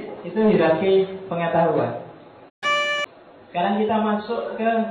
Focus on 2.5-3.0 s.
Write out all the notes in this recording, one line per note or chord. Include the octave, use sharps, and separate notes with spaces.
D5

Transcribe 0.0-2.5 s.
itu hierarki pengetahuan.